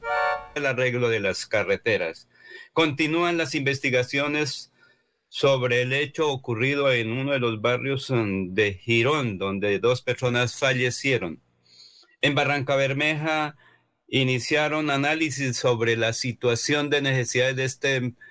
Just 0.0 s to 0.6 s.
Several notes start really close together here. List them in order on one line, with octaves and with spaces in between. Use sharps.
A#4 D5 F#5 A5 C#5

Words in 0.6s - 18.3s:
el arreglo de las carreteras. Continúan las investigaciones sobre el hecho ocurrido en uno de los barrios mm, de Girón, donde dos personas fallecieron. En Barranca Bermeja iniciaron análisis sobre la situación de necesidades de este